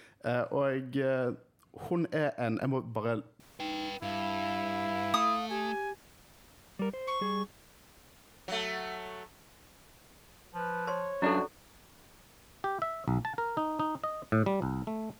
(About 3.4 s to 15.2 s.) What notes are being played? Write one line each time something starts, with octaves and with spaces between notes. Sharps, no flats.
D#4 B4 G5
G2 E4 F5
A3 D#6
G4 G#5
G3 A#4
C5
C#6
G3 G#4
F#3 A3
F3 B4
C5 C#5 C6
F#2 D4 E4 F#4 A4
G4
E5
B1
A5
A#4
D#4
D#4
D#5
A2
G3
C2
A3